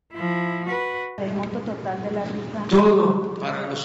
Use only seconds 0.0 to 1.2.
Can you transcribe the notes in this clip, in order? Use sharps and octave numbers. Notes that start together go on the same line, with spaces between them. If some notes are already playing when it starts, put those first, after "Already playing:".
F3 E4
F#4 B4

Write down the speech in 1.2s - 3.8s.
del monto total de la rifa? Todo para los